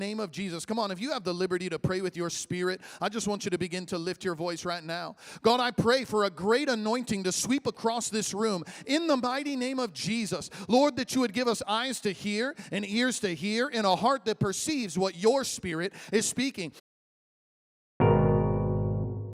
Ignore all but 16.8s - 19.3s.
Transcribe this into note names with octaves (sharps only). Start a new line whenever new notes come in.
G#1 B2 A#4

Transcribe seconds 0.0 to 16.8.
name of Jesus. Come on, if you have the liberty to pray with your spirit, I just want you to begin to lift your voice right now. God, I pray for a great anointing to sweep across this room in the mighty name of Jesus. Lord, that you would give us eyes to hear and ears to hear and a heart that perceives what your spirit is speaking.